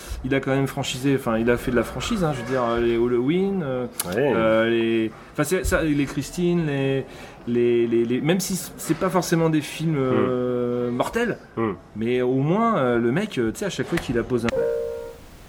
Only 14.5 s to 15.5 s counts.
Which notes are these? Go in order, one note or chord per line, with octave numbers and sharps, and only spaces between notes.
A#4 C5 D5